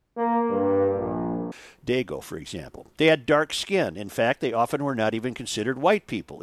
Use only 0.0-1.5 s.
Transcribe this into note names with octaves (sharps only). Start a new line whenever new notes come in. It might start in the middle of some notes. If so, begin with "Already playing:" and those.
A#3
G2
A#1